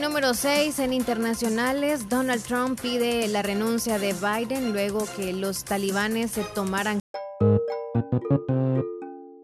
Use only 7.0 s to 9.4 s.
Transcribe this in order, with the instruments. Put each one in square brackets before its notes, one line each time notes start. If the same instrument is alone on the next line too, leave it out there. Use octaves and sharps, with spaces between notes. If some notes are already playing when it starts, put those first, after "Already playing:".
[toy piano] D5 G5 B5
[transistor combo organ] G#2 [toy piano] A#4
[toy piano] D5 G5 B5
[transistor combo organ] A#2 [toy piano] C#4
[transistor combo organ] B2
[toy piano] F4 A4
[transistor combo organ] C#3
[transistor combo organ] C3 [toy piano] C#4
[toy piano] F4 A4
C#4